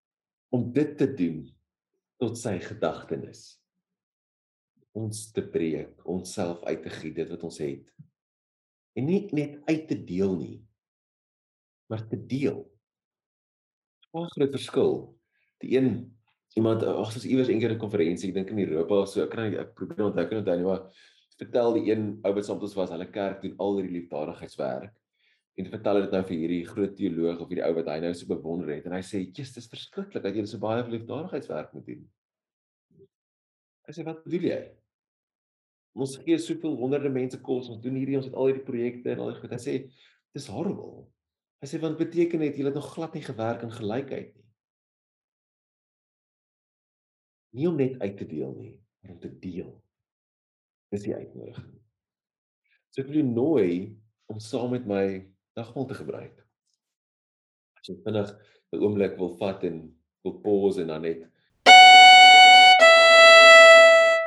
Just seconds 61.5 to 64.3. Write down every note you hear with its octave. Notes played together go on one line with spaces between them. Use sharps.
F#5
E5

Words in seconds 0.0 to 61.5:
om dit te doen tot sy gedagtenis. Ons te preek, onsself uit te gee dit wat ons het. En nie net uit te deel nie, maar te deel. 'n Groot verskil. Die een iemand ag soos iewers eendag 'n konferensie, ek dink in Europa so, ek kan ek probeer onthou kan onthou nie maar vertel die een ou wat saam met ons was, hulle kerk doen al hierdie liefdadigheidswerk. En vertel dit nou vir hierdie groot teoloog of hierdie ou wat hy nou so bewonder het en hy sê, "Jesus, dis verskriklik dat julle so baie liefdadigheidswerk moet doen." Hy sê, "Wat bedoel jy?" Ons gee soveel honderde mense kos, ons doen hierdie ons het al hierdie projekte en al die goed. Hy sê, "Dis horrible." Hy sê, "Want beteken dit julle het nog glad nie gewerk in gelykheid nie." nie om net uit te deel nie, maar om te deel. Dis die uitnodiging. So ek wil jou nooi om saam met my nagmaal te gebruik. As jy vinnig 'n oomblik wil vat en wil pause en dan net